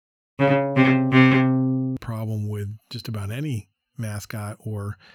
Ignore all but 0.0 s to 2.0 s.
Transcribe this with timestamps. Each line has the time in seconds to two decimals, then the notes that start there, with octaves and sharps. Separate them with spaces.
0.39 C#3
0.76 C3
1.12 C3